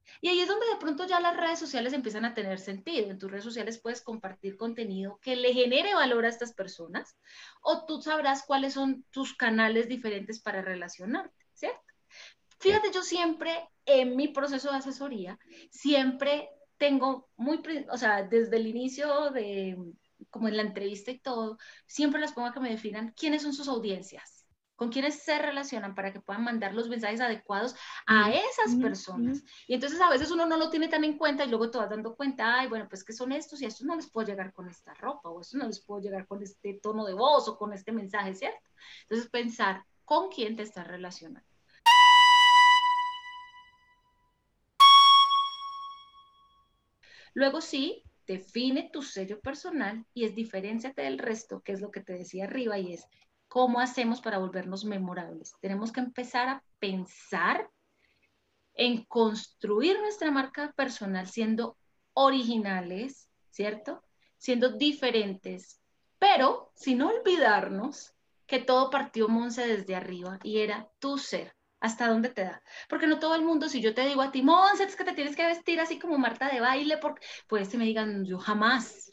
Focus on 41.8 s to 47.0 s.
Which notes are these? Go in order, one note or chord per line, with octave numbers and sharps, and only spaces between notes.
A#5
B5
C#6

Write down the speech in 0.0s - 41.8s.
Y ahí es donde de pronto ya las redes sociales empiezan a tener sentido. En tus redes sociales puedes compartir contenido que le genere valor a estas personas o tú sabrás cuáles son tus canales diferentes para relacionarte, ¿cierto? Fíjate, yo siempre en mi proceso de asesoría, siempre tengo muy, o sea, desde el inicio de, como en la entrevista y todo, siempre las pongo a que me definan quiénes son sus audiencias con quiénes se relacionan para que puedan mandar los mensajes adecuados a esas personas. Y entonces a veces uno no lo tiene tan en cuenta y luego te vas dando cuenta, ay, bueno, pues que son estos y a estos no les puedo llegar con esta ropa o a estos no les puedo llegar con este tono de voz o con este mensaje, ¿cierto? Entonces pensar con quién te estás relacionando.